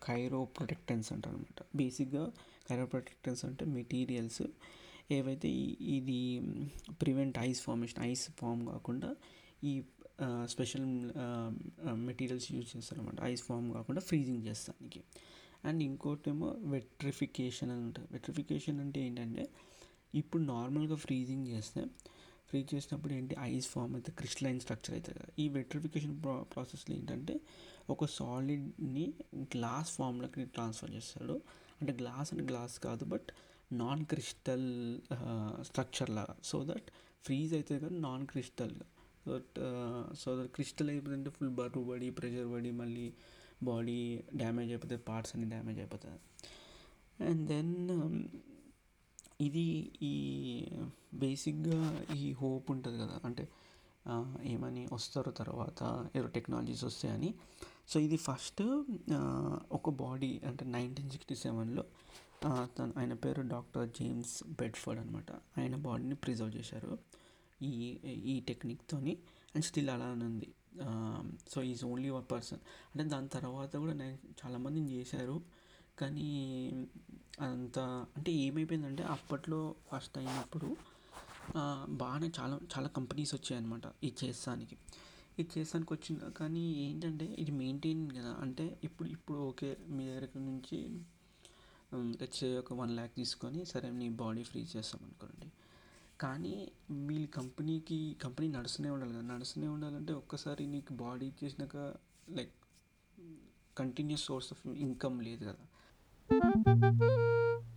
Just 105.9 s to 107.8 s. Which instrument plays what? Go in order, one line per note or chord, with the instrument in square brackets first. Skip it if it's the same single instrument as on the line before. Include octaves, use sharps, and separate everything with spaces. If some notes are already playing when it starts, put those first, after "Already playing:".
[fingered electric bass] C4 [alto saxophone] A4
[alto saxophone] F4
[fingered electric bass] A#3
[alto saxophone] G4
[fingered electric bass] A3
[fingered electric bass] A#2 A#3 [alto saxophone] G4
[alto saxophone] G4
A#4
C5
A#4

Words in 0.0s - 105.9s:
కైరో ప్రొటెక్టెన్స్ అంటారు అనమాట బేసిక్గా కైరో ప్రొటెక్టెన్స్ అంటే మెటీరియల్స్ ఏవైతే ఇది prevent ice formation ice form కాకుండా ఈ స్పెషల్ మెటీరియల్స్ యూజ్ చేస్తారనమాట ఐస్ ఫామ్ కాకుండా ఫ్రీజింగ్ చేస్తానికి. అండ్ ఇంకోటేమో వెట్రిఫికేషన్ అని ఉంటుంది. వెట్రిఫికేషన్ అంటే ఏంటంటే ఇప్పుడు నార్మల్గా ఫ్రీజింగ్ చేస్తే ఫ్రీజ్ చేసినప్పుడు ఏంటి? ఐస్ ఫామ్ అయితే క్రిస్టలైన్ స్ట్రక్చర్ అవుతుంది కదా. ఈ వెట్రిఫికేషన్ ప్రా ప్రాసెస్లో ఏంటంటే ఒక సాలిడ్ని గ్లాస్ ఫామ్లోకి ట్రాన్స్ఫర్ చేస్తాడు. అంటే గ్లాస్ అంటే గ్లాస్ కాదు బట్ నాన్ క్రిస్టల్ స్ట్రక్చర్ లాగా. సో దట్ ఫ్రీజ్ అవుతుంది కానీ నాన్ క్రిస్టల్గా సో సో దట్ క్రిస్టల్ అయిపోతుంటే ఫుల్ బరువు పడి ప్రెషర్ పడి మళ్ళీ బాడీ డ్యామేజ్ అయిపోతుంది పార్ట్స్ అన్ని డ్యామేజ్ అయిపోతుంది అండ్ దెన్ ఇది ఈ బేసిక్గా ఈ హోప్ ఉంటుంది కదా. అంటే ఏమని వస్తారు తర్వాత ఏదో టెక్నాలజీస్ వస్తాయని. సో ఇది ఫస్ట్ ఒక బాడీ అంటే నైన్టీన్ సిక్స్టీ సెవెన్లో తను ఆయన పేరు డాక్టర్ జేమ్స్ బెడ్ఫర్డ్ అనమాట ఆయన బాడీని ప్రిజర్వ్ చేశారు. ఈ ఈ టెక్నిక్తోని అండ్ స్టిల్ అలానే ఉంది. So is only one person. అంటే దాని తర్వాత కూడా నేను చాలామందిని చేశారు. కానీ అంత అంటే ఏమైపోయిందంటే అప్పట్లో ఫస్ట్ అయినప్పుడు బాగానే చాలా చాలా కంపెనీస్ వచ్చాయన్నమాట ఇది చేస్తానికి. ఇది చేస్తానికి వచ్చిన కానీ ఏంటంటే ఇది మెయింటైన్ కదా అంటే ఇప్పుడు ఇప్పుడు ఓకే మీ దగ్గర నుంచి వచ్చే ఒక వన్ ల్యాక్ తీసుకొని సరే నీ బాడీ ఫ్రీ చేస్తాం అనుకోండి. కానీ వీళ్ళ కంపెనీకి కంపెనీ నడుస్తూనే ఉండాలి కదా నడుస్తూనే ఉండాలంటే ఒక్కసారి నీకు బాడీ చేసినాక like continuous source of income లేదు కదా.